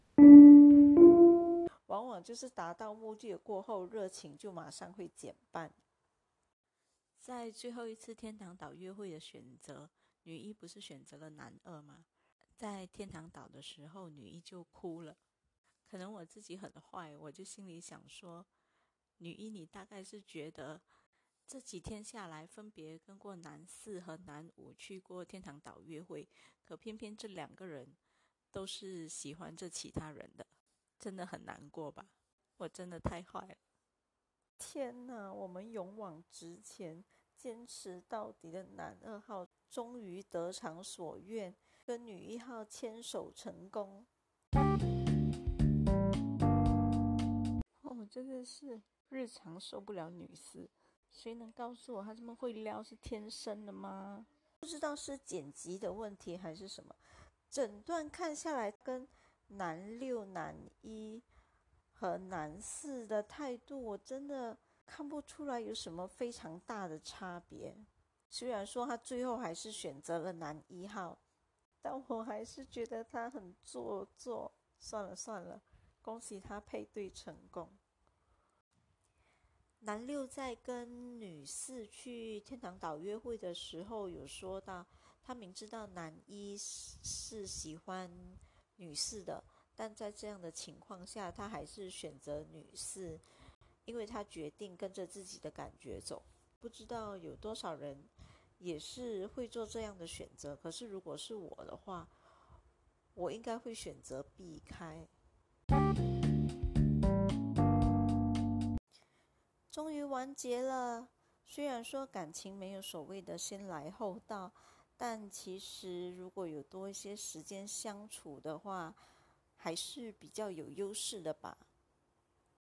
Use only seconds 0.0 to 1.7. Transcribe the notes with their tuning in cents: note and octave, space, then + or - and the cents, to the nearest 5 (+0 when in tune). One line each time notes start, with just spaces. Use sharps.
D4 -25
F4 -35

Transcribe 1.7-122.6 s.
往往就是达到目的过后，热情就马上会减半。在最后一次天堂岛约会的选择，女一不是选择了男二吗？在天堂岛的时候，女一就哭了。可能我自己很坏，我就心里想说：女一，你大概是觉得这几天下来，分别跟过男四和男五去过天堂岛约会，可偏偏这两个人都是喜欢这其他人的，真的很难过吧？我真的太坏了！天哪，我们勇往直前、坚持到底的男二号，终于得偿所愿。跟女一号牵手成功，哦真的是日常受不了女四。谁能告诉我，她这么会撩是天生的吗？不知道是剪辑的问题还是什么，整段看下来，跟男六、男一和男四的态度，我真的看不出来有什么非常大的差别。虽然说他最后还是选择了男一号。但我还是觉得他很做作。算了算了，恭喜他配对成功。男六在跟女四去天堂岛约会的时候，有说到他明知道男一是喜欢女四的，但在这样的情况下，他还是选择女四，因为他决定跟着自己的感觉走。不知道有多少人也是会做这样的选择。可是如果是我的话，我应该会选择避开。终于完结了。虽然说感情没有所谓的先来后到，但其实如果有多一些时间相处的话，还是比较有优势的吧。